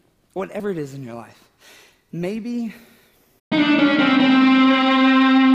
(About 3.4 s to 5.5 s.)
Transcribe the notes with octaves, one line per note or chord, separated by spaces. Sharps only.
D#4
D4
C#4
C4
C4